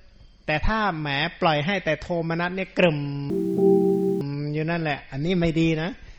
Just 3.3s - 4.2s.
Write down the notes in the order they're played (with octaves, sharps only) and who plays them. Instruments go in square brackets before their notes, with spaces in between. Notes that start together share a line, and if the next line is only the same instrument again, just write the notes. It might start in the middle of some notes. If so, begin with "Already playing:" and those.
Already playing: [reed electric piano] F#3 A3 E4 G4
F#3 A3 E4 G4